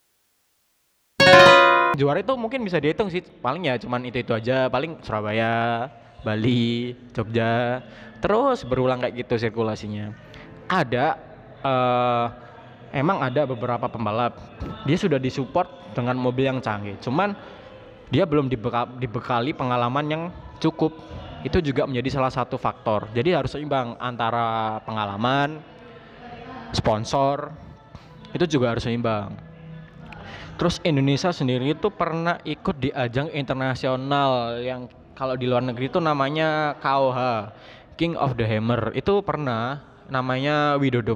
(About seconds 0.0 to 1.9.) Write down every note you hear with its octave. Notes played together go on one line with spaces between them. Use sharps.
C#5
F#4
F4
D#5
B4